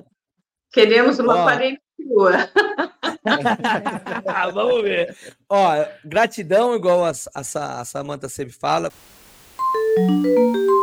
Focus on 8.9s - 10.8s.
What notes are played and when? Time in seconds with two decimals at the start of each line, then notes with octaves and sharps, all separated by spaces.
9.59 C6
9.74 A4
9.97 F#3
10.09 D4
10.24 B4
10.37 A#3
10.54 G4
10.68 C6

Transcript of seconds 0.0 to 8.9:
Queremos uma Ó, parente sua. Vamos ver. Ó, gratidão, igual a, a, a Samanta sempre fala,